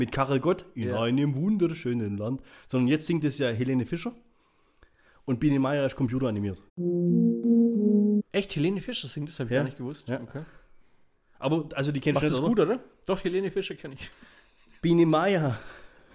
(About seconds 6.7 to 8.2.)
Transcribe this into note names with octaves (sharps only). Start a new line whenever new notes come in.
F3
A#3
A#3
G#3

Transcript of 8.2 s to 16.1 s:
Echt, Helene Fischer singt, das habe ich Ja. gar nicht gewusst. Ja. Okay. Aber also die kennst du das nicht, gut, oder? Doch, Helene Fischer kenne ich. Biene Meier.